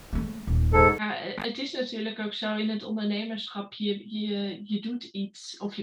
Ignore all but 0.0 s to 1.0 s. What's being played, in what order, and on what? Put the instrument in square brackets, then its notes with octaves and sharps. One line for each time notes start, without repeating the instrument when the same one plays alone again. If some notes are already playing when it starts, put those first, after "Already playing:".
[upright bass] G#3 A3
D#1
[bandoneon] G#2 A4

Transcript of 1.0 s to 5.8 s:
Het is natuurlijk ook zo in het ondernemerschap, je, je, je doet iets of je